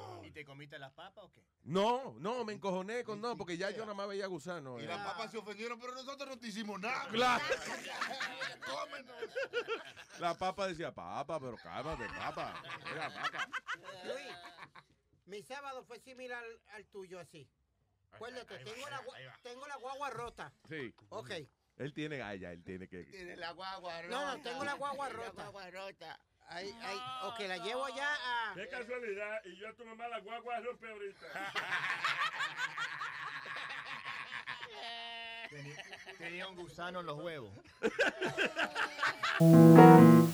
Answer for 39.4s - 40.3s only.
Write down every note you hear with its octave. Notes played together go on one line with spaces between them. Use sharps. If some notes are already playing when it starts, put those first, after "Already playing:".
Already playing: E3
A#2
F#3 B3 F#4 A#4
A#2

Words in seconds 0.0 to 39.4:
¿Y te comiste las papas o qué? No, no, me encojoné con no, porque ya yo nada más veía gusano. Y eh. las papas se ofendieron, pero nosotros no te hicimos nada. Claro. Cómenos. La papa decía, papa, pero cálmate, papa. Era papa. Luis, mi sábado fue similar al, al tuyo así. Acuérdate, ahí tengo, la, ahí va, gua- ahí va. tengo la guagua rota. Sí. Ok. Él tiene, ah, ya, él tiene que. Tiene la guagua No, no, tengo la guagua La rota. guagua rota. Ahí, ahí, ok, la llevo ya a... Qué casualidad. Y yo a tu mamá la guagua rompe ahorita. Tenía, tenía un gusano en los huevos.